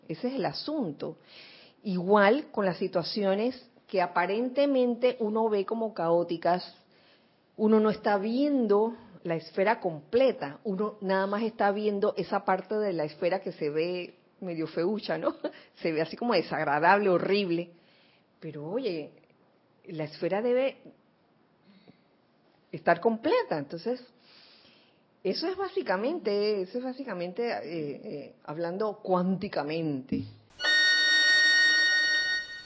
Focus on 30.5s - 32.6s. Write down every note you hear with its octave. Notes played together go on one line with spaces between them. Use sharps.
F#6 A#6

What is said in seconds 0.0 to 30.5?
Ese es el asunto. Igual con las situaciones que aparentemente uno ve como caóticas, uno no está viendo la esfera completa, uno nada más está viendo esa parte de la esfera que se ve medio feucha, ¿no? Se ve así como desagradable, horrible. Pero oye, la esfera debe estar completa. Entonces, eso es básicamente, eso es básicamente eh, eh, hablando cuánticamente,